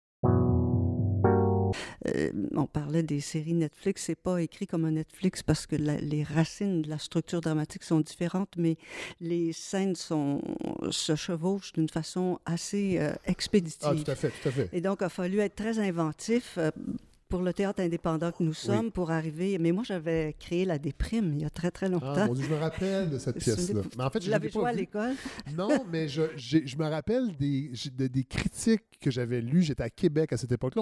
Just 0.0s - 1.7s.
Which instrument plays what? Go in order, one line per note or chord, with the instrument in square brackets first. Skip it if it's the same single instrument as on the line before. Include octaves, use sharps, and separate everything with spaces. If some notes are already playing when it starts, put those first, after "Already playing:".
[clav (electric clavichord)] E2 B2 F#3 [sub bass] G2
[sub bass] F2
F#2
G2
[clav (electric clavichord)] G3 A#3 D4 F#4 A#4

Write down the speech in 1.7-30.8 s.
euh, on parlait des séries Netflix, c'est pas écrit comme un Netflix parce que la- les racines de la structure dramatique sont différentes, mais les scènes sont, se chevauchent d'une façon assez euh, expéditive. Ah, tout à fait, tout à fait. Et donc, il a fallu être très inventif pour le théâtre indépendant que nous sommes pour arriver. Mais moi, j'avais créé La Déprime il y a très, très longtemps. Ah, mon Dieu, je me rappelle de cette pièce-là. Mais en fait, je l'avez l'ai joué pas à l'école? Non, mais je, j'ai- je me rappelle des, des critiques que j'avais lues. J'étais à Québec à cette époque-là.